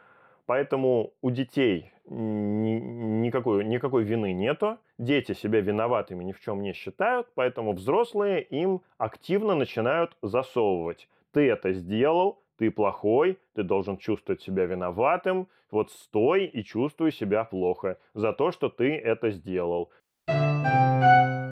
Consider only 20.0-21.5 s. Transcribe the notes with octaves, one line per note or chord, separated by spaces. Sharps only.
D3 E5
C3 G5
F#5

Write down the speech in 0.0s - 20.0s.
Поэтому у детей никакой, никакой вины нету, дети себя виноватыми ни в чем не считают, поэтому взрослые им активно начинают засовывать. Ты это сделал, ты плохой, ты должен чувствовать себя виноватым, вот стой и чувствуй себя плохо за то, что ты это сделал.